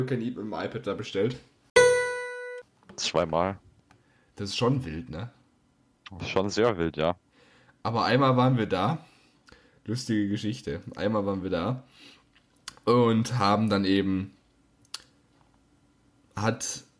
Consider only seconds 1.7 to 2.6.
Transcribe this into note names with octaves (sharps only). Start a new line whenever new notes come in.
B4